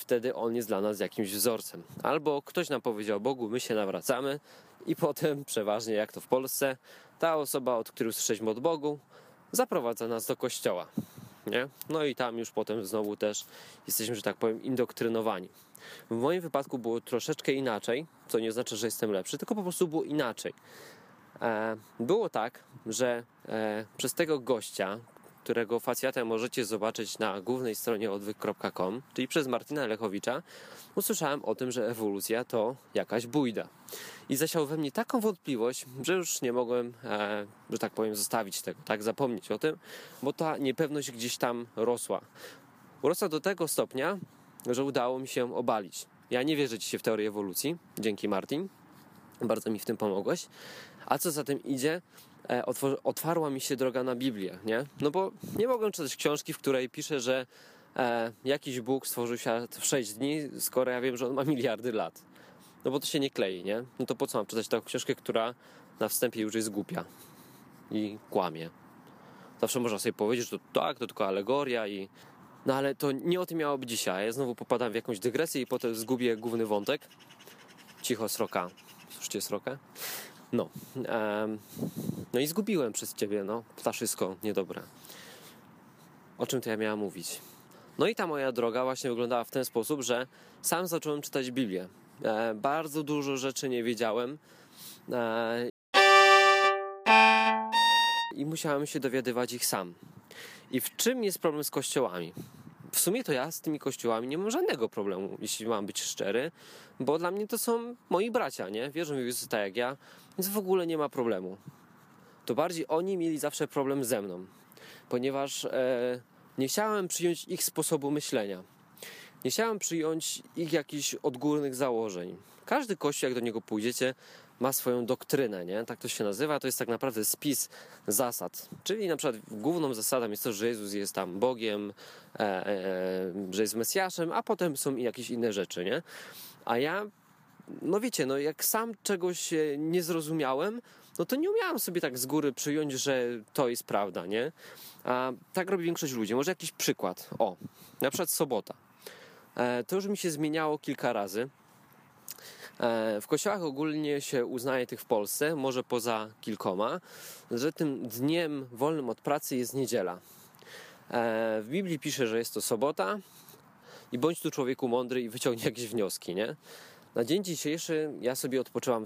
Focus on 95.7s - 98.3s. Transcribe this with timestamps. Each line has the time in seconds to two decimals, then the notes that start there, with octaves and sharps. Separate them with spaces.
95.94 G4 D5
97.06 A3 G5
97.73 A#5